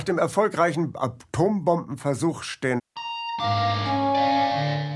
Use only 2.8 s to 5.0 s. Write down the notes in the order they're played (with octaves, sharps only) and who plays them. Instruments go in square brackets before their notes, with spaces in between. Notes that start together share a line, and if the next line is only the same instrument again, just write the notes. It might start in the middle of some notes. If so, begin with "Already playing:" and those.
[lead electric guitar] A#5
[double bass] G#2 [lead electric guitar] D4 A#4 [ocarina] F5
[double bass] C#4 [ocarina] G#5
[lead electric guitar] D5 F5
[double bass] D3